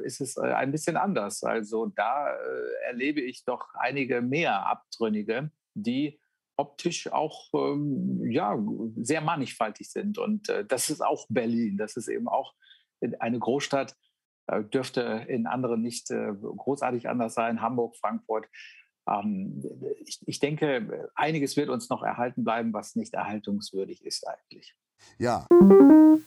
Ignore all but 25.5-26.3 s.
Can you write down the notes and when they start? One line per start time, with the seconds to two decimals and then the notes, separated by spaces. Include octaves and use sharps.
25.51 F4
25.61 G3
25.70 G4
25.80 C#4
25.90 D#4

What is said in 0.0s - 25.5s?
ist es äh, ein bisschen anders. Also da äh, erlebe ich doch einige mehr Abtrünnige, die optisch auch ähm, ja, sehr mannigfaltig sind. Und äh, das ist auch Berlin. Das ist eben auch eine Großstadt, äh, dürfte in anderen nicht äh, großartig anders sein. Hamburg, Frankfurt. Ähm, ich, ich denke, einiges wird uns noch erhalten bleiben, was nicht erhaltungswürdig ist eigentlich. Ja,